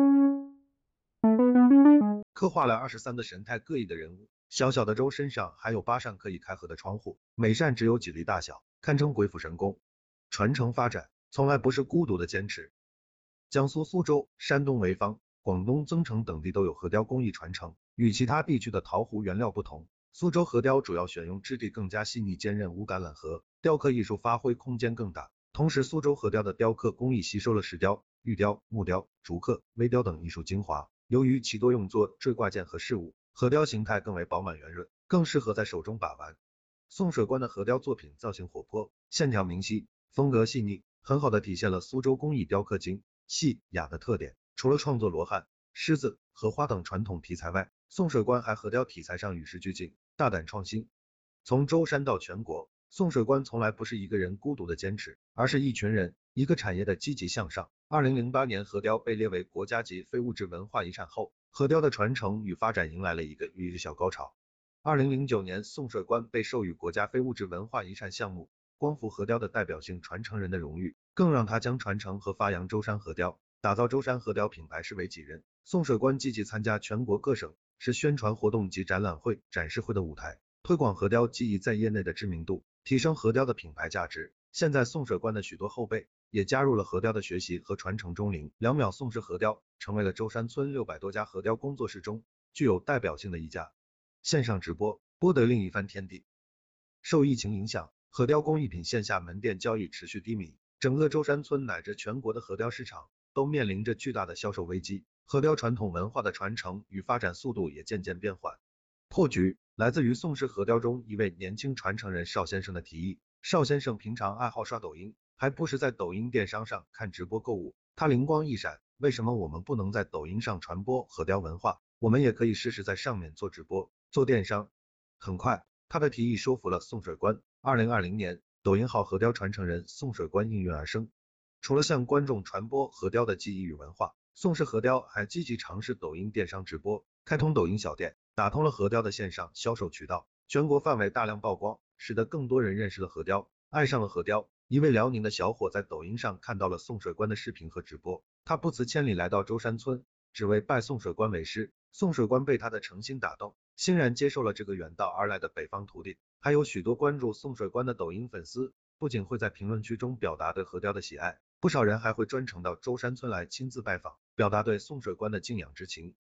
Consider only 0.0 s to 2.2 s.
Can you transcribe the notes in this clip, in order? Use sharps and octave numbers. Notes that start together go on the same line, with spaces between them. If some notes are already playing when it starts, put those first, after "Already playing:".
Already playing: C#4
A3
B3
B3
C#4
D4
G#3